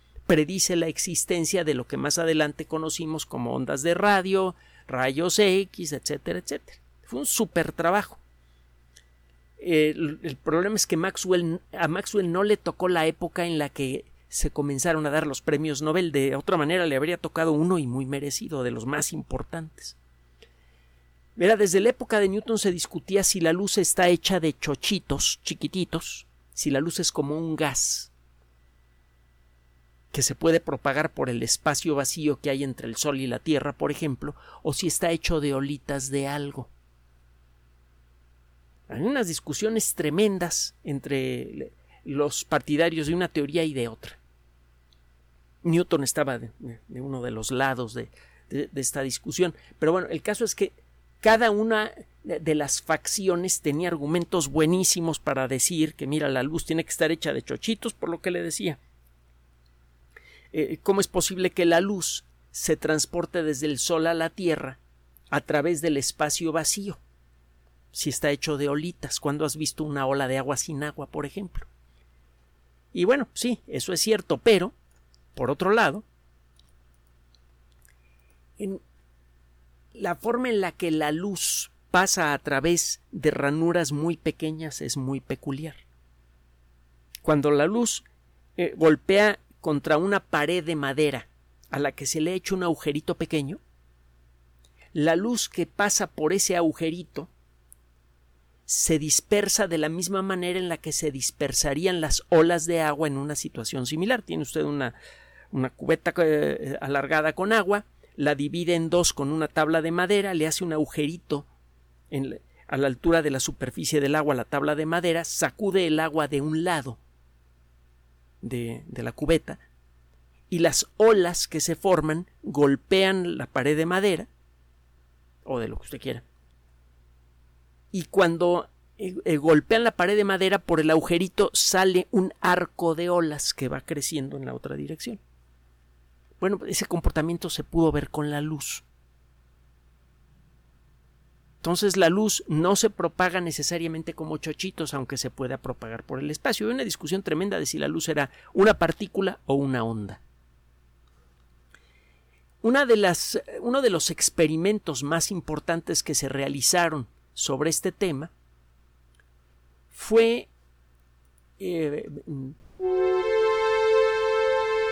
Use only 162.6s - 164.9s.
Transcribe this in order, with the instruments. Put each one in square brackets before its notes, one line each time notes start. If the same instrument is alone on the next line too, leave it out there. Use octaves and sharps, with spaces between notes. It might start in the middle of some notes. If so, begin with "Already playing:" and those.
[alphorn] F#4 [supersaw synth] A4 C5
[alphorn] A4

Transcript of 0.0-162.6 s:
Predice la existencia de lo que más adelante conocimos como ondas de radio, rayos X, etcétera, etcétera. Fue un super trabajo. El, problema es que Maxwell, a Maxwell no le tocó la época en la que se comenzaron a dar los premios Nobel. De otra manera le habría tocado uno y muy merecido, de los más importantes. Verá, desde la época de Newton se discutía si la luz está hecha de chochitos chiquititos, si la luz es como un gas que se puede propagar por el espacio vacío que hay entre el Sol y la Tierra, por ejemplo, o si está hecho de olitas de algo. Hay unas discusiones tremendas entre los partidarios de una teoría y de otra. Newton estaba de, uno de los lados de, de, de, esta discusión. Pero bueno, el caso es que cada una de las facciones tenía argumentos buenísimos para decir que mira, la luz tiene que estar hecha de chochitos, por lo que le decía. Eh, ¿Cómo es posible que la luz se transporte desde el Sol a la Tierra a través del espacio vacío? Si está hecho de olitas, cuando has visto una ola de agua sin agua, por ejemplo? Y bueno, sí, eso es cierto, pero por otro lado, en la forma en la que la luz pasa a través de ranuras muy pequeñas es muy peculiar. Cuando la luz eh, golpea contra una pared de madera a la que se le ha hecho un agujerito pequeño, la luz que pasa por ese agujerito se dispersa de la misma manera en la que se dispersarían las olas de agua en una situación similar. Tiene usted una, una cubeta eh, alargada con agua, la divide en dos con una tabla de madera, le hace un agujerito a la altura de la superficie del agua la tabla de madera, sacude el agua de un lado de, de la cubeta y las olas que se forman golpean la pared de madera o de lo que usted quiera y cuando eh, eh, golpean la pared de madera por el agujerito sale un arco de olas que va creciendo en la otra dirección. Bueno, ese comportamiento se pudo ver con la luz. Entonces la luz no se propaga necesariamente como chochitos, aunque se pueda propagar por el espacio. Hay una discusión tremenda de si la luz era una partícula o una onda. Una de las, uno de los experimentos más importantes que se realizaron sobre este tema fue eh,